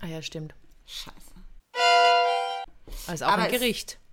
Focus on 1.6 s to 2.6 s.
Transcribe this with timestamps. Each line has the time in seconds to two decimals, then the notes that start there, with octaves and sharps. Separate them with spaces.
1.76 B4 F5
2.25 G5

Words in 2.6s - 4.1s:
Also auch Aber ein Gericht.